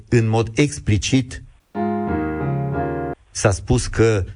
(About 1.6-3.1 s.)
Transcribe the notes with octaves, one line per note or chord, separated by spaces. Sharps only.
G#2 G#3 F4
D#2 D#3 A#3 D#4
C#3 F3 G#3
D#2 C#3 A#3 C#4 F4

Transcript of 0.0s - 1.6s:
în mod explicit,